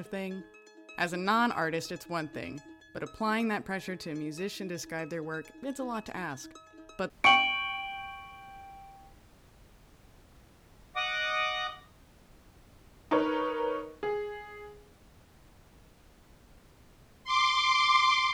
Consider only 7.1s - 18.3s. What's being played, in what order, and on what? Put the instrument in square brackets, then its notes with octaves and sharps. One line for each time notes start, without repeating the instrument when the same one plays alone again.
[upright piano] G5 C#6 C#7 [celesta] D7 F#7
[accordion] D#5 F#5 D6 D#6
[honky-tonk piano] D#4 A#4 B4 C#5
G#4
[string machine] C6 D6